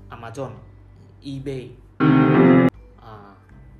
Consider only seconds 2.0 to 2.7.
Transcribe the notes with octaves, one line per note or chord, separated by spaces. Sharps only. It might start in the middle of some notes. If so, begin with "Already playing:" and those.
Already playing: D2 C3 D#3
E2 C3 F3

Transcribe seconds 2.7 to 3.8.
uh,